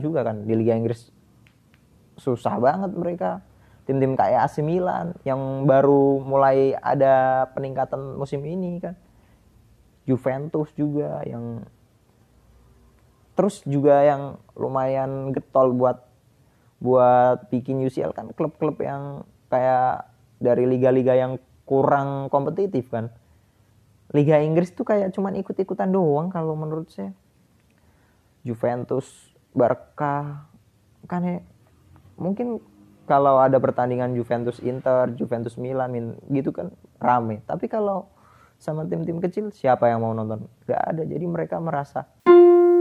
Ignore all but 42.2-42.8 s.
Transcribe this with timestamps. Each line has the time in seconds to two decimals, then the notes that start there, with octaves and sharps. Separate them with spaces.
42.26 F4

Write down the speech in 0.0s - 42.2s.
juga kan di Liga Inggris. Susah banget mereka. Tim-tim kayak AC Milan yang baru mulai ada peningkatan musim ini kan. Juventus juga yang terus juga yang lumayan getol buat buat bikin UCL kan klub-klub yang kayak dari liga-liga yang kurang kompetitif kan. Liga Inggris tuh kayak cuman ikut-ikutan doang kalau menurut saya. Juventus, Barca, kan ya mungkin kalau ada pertandingan Juventus Inter, Juventus Milan gitu kan rame. Tapi kalau sama tim-tim kecil siapa yang mau nonton? Gak ada. Jadi mereka merasa